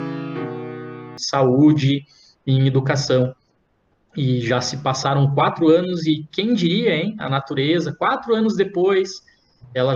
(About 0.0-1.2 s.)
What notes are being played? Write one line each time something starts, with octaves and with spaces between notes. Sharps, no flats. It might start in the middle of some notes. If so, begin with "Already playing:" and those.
Already playing: C#3 E3
B2 D#3